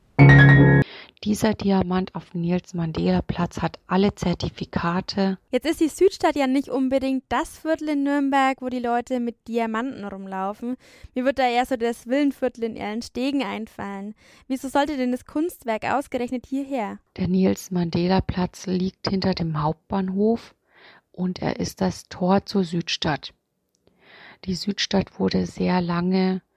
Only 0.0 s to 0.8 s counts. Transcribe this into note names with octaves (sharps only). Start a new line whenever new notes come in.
C#2 C#3 F3 C#7
A#6
G#6
A#6
C#2 C#3 F3